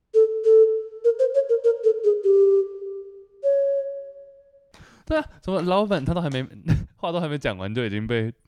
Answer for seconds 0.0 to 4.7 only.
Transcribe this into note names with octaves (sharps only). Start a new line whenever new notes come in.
A4
A4
A#4
C5
C#5
A#4
A#4
A4
G#4
G4
C#5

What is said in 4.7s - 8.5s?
对啊，什么老板他都还没话都还没讲完就已经被